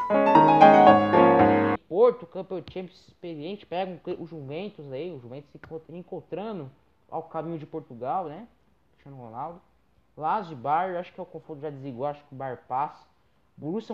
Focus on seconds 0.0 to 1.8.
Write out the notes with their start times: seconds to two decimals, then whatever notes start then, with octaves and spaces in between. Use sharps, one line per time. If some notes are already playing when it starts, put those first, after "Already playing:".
Already playing: B5
0.10 G#3 C#4
0.26 A5
0.35 D#3 A#5
0.48 G#5
0.61 G#3 C#4 G5
0.74 F#5
0.87 G#2 C#5
1.13 F3 A#3 C#4
1.39 G#2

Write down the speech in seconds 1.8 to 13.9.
Porto, campeão Champions experiente, pega o Juventus aí. O Juventus se encontrando ao caminho de Portugal, né? Cristiano Ronaldo. Lazio Bar, acho que é o confronto já desigual, acho que o Bar passa. Borussia